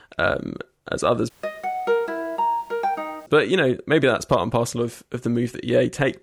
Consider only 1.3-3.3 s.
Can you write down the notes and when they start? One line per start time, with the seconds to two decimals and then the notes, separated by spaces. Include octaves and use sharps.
1.43 D#5
1.63 F#5
1.87 A#4
2.08 E4
2.38 A#5
2.70 A#4
2.83 G5
2.97 D#4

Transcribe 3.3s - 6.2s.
But you know, maybe that's part and parcel of, of the move that EA take.